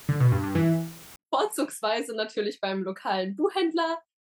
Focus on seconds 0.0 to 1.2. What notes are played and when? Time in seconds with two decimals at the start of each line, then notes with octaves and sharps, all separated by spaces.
0.09 D3
0.20 B2
0.32 G2
0.44 G2
0.55 E3